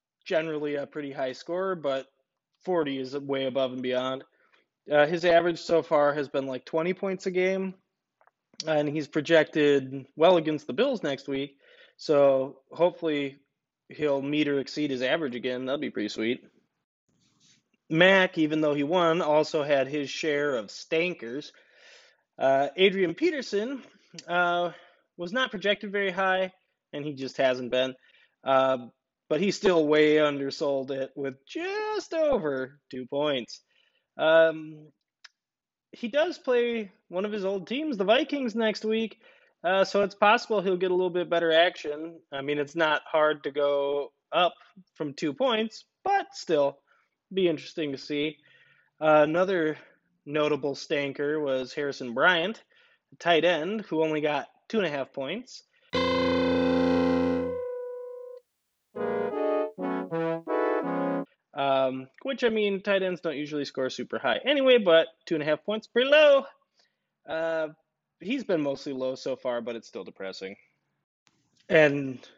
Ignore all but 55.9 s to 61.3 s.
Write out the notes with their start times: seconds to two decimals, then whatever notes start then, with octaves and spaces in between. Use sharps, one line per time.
55.95 F2 B4 C5
58.96 A#1 G3 G#3 A#3 G#4 B4
59.31 D4 F#4 G#4 A4 D#5
59.78 F#3 A3 B3 C#4
60.11 E3
60.47 D#4 E4 F#4 G#4 A4 B4
60.82 F3 G#3 B3 C#4